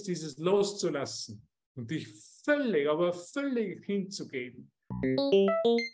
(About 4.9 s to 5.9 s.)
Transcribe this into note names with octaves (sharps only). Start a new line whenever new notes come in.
B1
C3
C#4
G3
E5
A#3
C7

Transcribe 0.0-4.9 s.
dieses loszulassen und dich völlig, aber völlig hinzugeben,